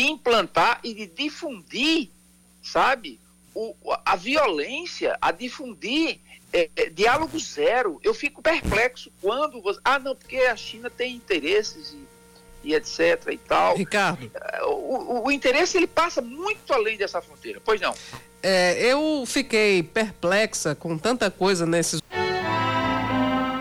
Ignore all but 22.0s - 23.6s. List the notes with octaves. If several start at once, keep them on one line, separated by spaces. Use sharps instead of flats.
G1 G2 F#3 F#4 A4
A1 A2 F#3 C4 E4
A1 G2 D3 F#3
E2 B2 G3 C4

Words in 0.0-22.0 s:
implantar e de difundir, sabe, o, a violência, a difundir é, é, diálogo zero. Eu fico perplexo quando você. Ah, não, porque a China tem interesses e, e etc. e tal. Ricardo. É, o, o, o, interesse ele passa muito além dessa fronteira. Pois não. É, eu fiquei perplexa com tanta coisa nesses